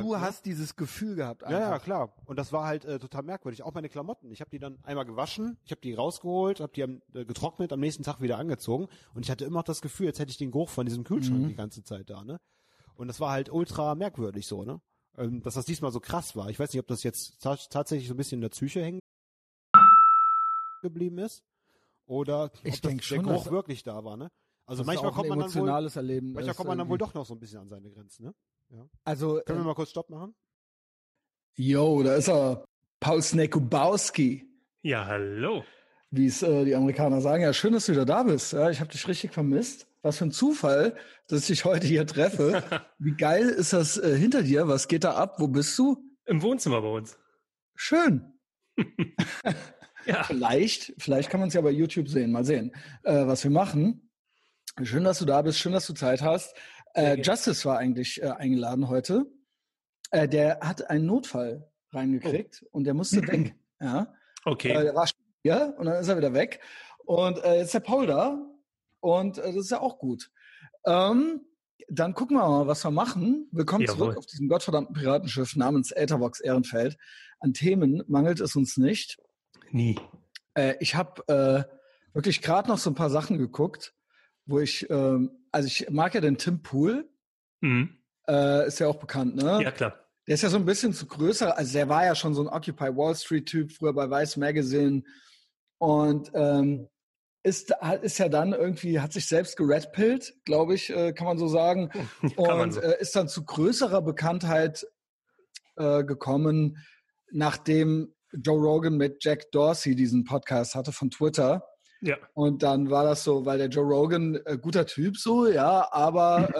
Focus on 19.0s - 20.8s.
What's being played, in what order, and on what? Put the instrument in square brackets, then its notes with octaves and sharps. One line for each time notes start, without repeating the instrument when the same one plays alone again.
[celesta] E6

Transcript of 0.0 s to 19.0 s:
du ne? hast dieses Gefühl gehabt Ja, ja, einfach. klar. Und das war halt äh, total merkwürdig. Auch meine Klamotten. Ich habe die dann einmal gewaschen, ich habe die rausgeholt, habe die am, äh, getrocknet, am nächsten Tag wieder angezogen. Und ich hatte immer noch das Gefühl, jetzt hätte ich den Geruch von diesem Kühlschrank Mhm. die ganze Zeit da. ne? Und das war halt ultra merkwürdig so, ne? Ähm, dass das diesmal so krass war. Ich weiß nicht, ob das jetzt ta tatsächlich so ein bisschen in der Psyche hängen